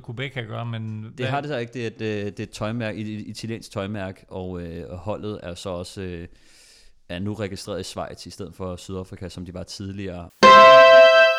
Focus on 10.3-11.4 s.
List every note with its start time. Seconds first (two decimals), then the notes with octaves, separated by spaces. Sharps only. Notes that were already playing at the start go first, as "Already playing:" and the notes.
10.43 C5 E5 E6 G6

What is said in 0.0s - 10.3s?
Quebec at gøre, men... Det har det så ikke. Det er et, øh, det er et tøjmærke, et et italiensk tøjmærke, og, øh, holdet er så også øh, er nu registreret i Schweiz i stedet for Sydafrika, som de var tidligere.